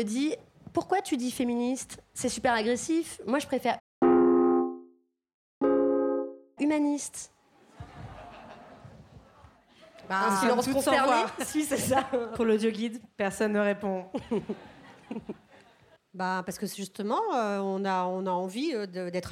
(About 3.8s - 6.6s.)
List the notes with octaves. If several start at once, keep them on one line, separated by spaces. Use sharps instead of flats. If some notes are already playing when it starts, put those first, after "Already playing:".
C4 F4 G#4
C#4 F4 G#4 C5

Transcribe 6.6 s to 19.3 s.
humaniste. Bah, un silence concerné. si, c'est ça. Pour l'audio guide, personne ne répond. Bah, parce que justement, euh, on, a, on a envie euh, d'être